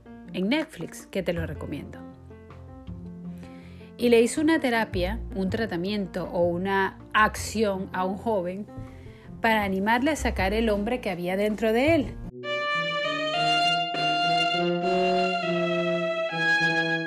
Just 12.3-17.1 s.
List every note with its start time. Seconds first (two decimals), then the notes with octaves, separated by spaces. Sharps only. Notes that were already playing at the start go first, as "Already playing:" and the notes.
Already playing: B2
12.45 D5
12.74 E3
13.05 D3 D#5
13.34 D#3 F5
13.64 E3
13.94 D#3 F5
14.23 E3
14.54 F3
14.82 F#3 F5
15.43 F3 E5
16.31 E3 G#5
16.61 E3